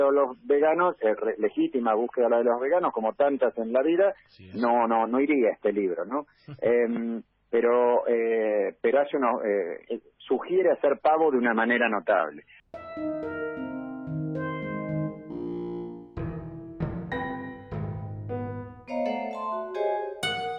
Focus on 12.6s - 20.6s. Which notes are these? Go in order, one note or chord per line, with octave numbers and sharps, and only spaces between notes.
E5
D#4
A#4
C4
D#3
C5
G#3
D#3
A#1
E1 D#3 E3
D3 F3
G1 C#3 C4 B4 G5 A#6
D#1 G#2 D#3
B3
B3 C5 C#5 D#5 F5 A#5
A3 A4 C5 D5 E5 F#5
E5 A5 C6
F#4
G4 G#4 C5 C#5 D#5 G#5
F#5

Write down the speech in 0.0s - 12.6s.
de los veganos, eh, legítima búsqueda la de los veganos, como tantas en la vida, no, no, no iría este libro, ¿no? eh, pero, eh, pero hace uno, eh, sugiere hacer pavo de una manera notable.